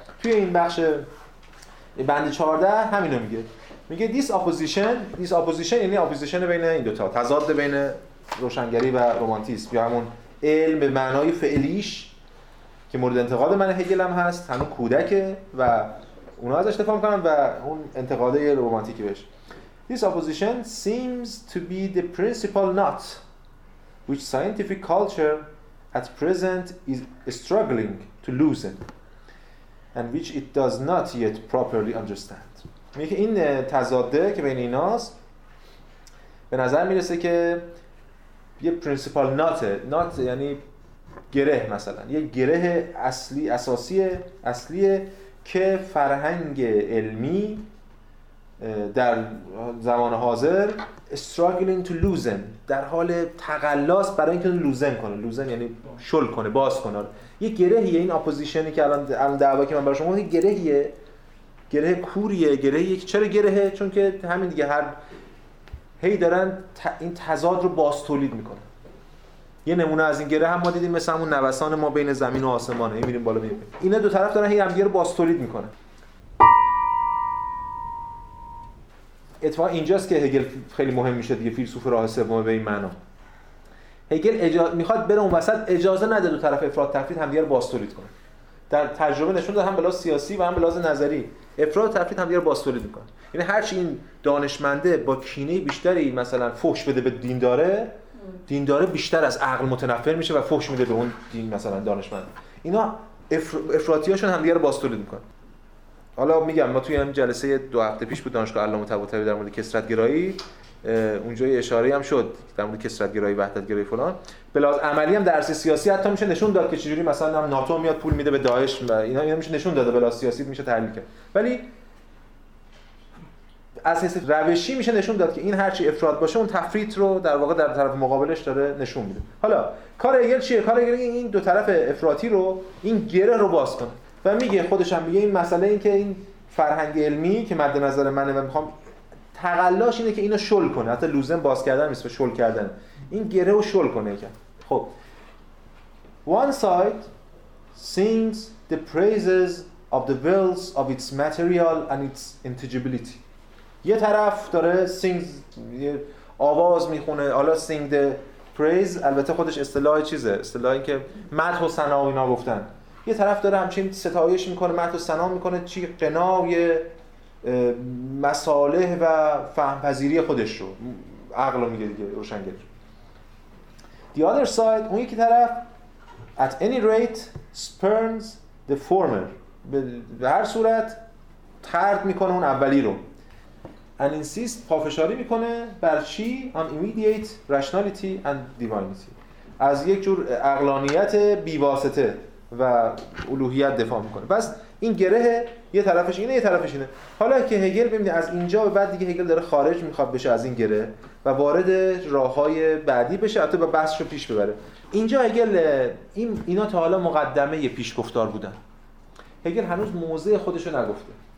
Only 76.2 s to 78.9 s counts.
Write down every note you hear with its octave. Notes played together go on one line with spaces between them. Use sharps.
A#5 B5 D6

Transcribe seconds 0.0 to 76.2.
توی این بخش بند 14 همینو میگه. میگه this opposition this opposition یعنی opposition بین این دو تا تضاد بین روشنگری و رمانتیسم. یا همون علم به معنای فعلیش که مورد انتقاد من هگل هم هست همون کودکه و اونا ازش دفاع می‌کنن و اون انتقاده رومانتیکی بهش This opposition seems to be the principal knot which scientific culture at present is struggling to loosen and which it does not yet properly understand. میگه این تضاده که بین ایناست به نظر می‌رسه که یه پرینسیپال نات نات یعنی گره مثلا. یه گره اصلی اساسی اصلیه که فرهنگ علمی در زمان حاضر struggling to loosen. در حال تقلاس برای اینکه loosen کنه. loosen یعنی شل کنه باز کنه. یه گرهیه این opposition ی که الان دعوا که من برای شما یه گرهیه. گره کوریه گره چرا گرهه؟ چون که همین دیگه هر هی دارن این تضاد رو باز تولید می‌کنن. یه نمونه از این گره هم ما دیدیم مثل همون نوسان ما بین زمین و آسمانه. هی میریم بالا میریم اینا دو طرف دارن هی همدیگه رو باز تولید می‌کنن.